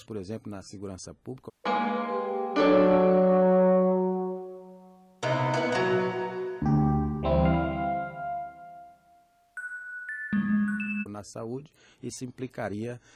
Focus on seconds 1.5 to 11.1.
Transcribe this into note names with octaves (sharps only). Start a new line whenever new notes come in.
G#3 A#3 B4
G4
F#3 D4 A4 C#5
C3 B3 D#4 E4
B3 E4 B4
F#3 A#5
D2 G4
E3 G3 C4 E4
F5
F#6
A6
G#3
F#6
E7